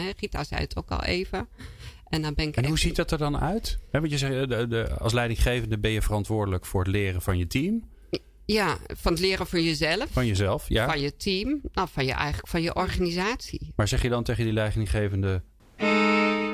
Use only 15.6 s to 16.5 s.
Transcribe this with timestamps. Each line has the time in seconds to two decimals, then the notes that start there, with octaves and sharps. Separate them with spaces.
15.80 G#3 D#4 A4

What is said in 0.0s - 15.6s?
Hè? Gita zei het ook al even. En, dan ben ik en hoe ziet dat er dan uit? He, want je zegt, de, de, als leidinggevende ben je verantwoordelijk voor het leren van je team. Ja, van het leren van jezelf. Van jezelf, ja. Van je team. Nou, van je, eigenlijk, van je organisatie. Maar zeg je dan tegen die leidinggevende,